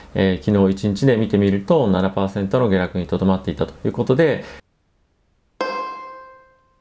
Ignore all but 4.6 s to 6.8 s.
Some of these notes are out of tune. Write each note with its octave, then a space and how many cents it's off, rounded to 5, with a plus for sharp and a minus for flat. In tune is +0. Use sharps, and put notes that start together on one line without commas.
C5 +0